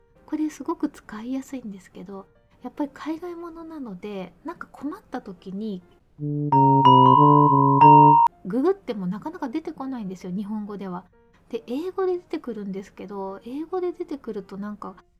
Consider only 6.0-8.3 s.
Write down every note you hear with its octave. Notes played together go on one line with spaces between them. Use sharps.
D3
C#3 A#5
C3 B5
C6
D3
C#3
D3 A#5